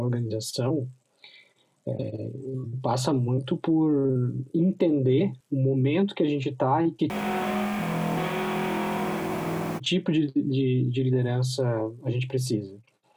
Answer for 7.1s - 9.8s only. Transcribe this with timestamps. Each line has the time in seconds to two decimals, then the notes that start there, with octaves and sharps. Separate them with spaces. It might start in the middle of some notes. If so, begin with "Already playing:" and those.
Already playing: G#2 G#3 F#4
7.41 G#3
7.79 E3
8.17 G#3 F#4
8.55 E3
8.94 G#2
9.33 E3